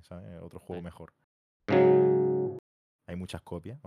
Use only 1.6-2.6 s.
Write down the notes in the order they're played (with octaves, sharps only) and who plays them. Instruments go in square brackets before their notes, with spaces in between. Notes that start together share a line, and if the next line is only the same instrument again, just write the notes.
[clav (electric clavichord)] G#2 C#3 F#3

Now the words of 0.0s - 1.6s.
¿sabes? Otro juego Sí. mejor.